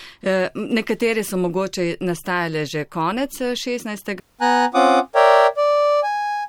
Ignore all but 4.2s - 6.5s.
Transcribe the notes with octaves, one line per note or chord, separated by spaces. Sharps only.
B3 G#5 A#5 F#6
C4 C#4 F4 F#5 D6 D#6
A#4 C#5 D5 E5 G5
D5
G#5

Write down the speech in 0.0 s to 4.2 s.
Eh, nekatere so mogoče nastajale že konec 16.